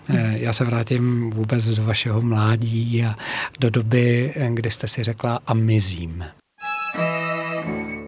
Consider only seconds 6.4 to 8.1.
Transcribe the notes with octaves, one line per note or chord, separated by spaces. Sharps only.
G#5 E6
E3 D#5 E6
D2 A2 C#7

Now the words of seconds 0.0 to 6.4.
Hmm. Já se vrátím vůbec do vašeho mládí a do doby, kdy jste si řekla a mizím.